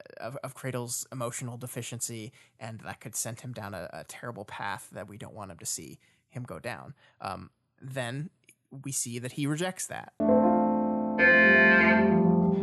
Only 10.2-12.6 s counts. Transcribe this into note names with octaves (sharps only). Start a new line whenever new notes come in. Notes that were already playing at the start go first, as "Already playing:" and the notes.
Already playing: A3 D4
C4
F4
F3 C4
A3
G3
A3
A3
G3
F3
F3
G3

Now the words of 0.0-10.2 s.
of, of Cradle's emotional deficiency and that could send him down a, a terrible path that we don't want him to see him go down. Um, then we see that he rejects that.